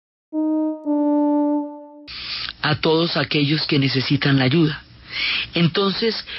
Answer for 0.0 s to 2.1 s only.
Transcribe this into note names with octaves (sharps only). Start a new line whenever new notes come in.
D#4
D4